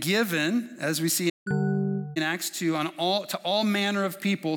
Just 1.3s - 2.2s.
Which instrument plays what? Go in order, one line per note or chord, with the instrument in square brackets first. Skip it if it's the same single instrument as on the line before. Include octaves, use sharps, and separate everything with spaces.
[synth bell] D3 F#6 [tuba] G3